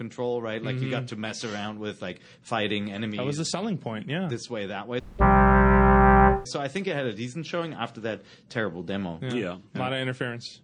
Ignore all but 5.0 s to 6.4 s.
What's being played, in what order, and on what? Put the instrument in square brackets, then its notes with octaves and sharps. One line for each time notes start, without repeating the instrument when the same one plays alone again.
[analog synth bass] A#1 [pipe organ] C3 G3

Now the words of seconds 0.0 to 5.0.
control, right? Like you mm-hmm. got to mess around with like fighting enemies that was the selling point. Yeah, this way, that way.